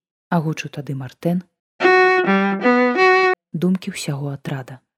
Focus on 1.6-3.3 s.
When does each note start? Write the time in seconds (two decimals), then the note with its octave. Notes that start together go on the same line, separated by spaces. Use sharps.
1.81 F#4
2.27 G3
2.62 B3
2.98 F#4